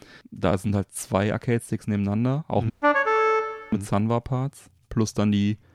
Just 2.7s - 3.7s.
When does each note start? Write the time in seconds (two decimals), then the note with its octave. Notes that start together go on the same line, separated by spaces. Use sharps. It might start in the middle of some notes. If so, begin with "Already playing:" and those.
2.83 D4
2.95 C#5
3.06 A4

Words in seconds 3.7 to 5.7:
mit Sunwar-Parts, plus dann die